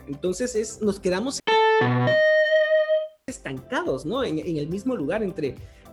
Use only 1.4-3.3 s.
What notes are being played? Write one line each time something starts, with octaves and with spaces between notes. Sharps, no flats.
A4
B2
D#5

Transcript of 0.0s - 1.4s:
Entonces es, nos quedamos